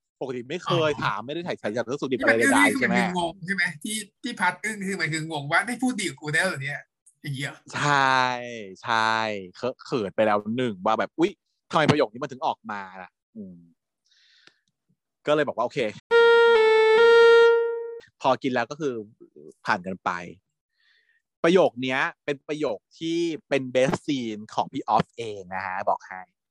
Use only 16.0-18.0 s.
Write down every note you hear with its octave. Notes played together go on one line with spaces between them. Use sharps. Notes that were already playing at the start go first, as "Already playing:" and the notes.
A#4
A4
A#4